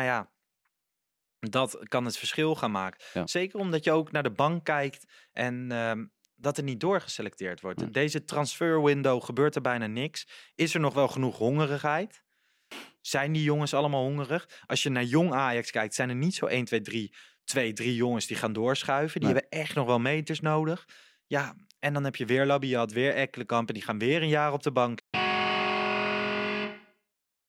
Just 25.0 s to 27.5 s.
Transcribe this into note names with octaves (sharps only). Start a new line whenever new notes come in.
G#3 F#4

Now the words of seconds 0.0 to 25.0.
ja, dat kan het verschil gaan maken. Ja. Zeker omdat je ook naar de bank kijkt en ehm, dat er niet doorgeselecteerd wordt. Nee. Deze transfer window gebeurt er bijna niks. Is er nog wel genoeg hongerigheid? Zijn die jongens allemaal hongerig? Als je naar jong Ajax kijkt, zijn er niet zo 1, 2, 3, 2, 3 jongens die gaan doorschuiven. Die Nee. hebben echt nog wel meters nodig. Ja, en dan heb je weer Labiat, weer Ekkelenkamp en die gaan weer een jaar op de bank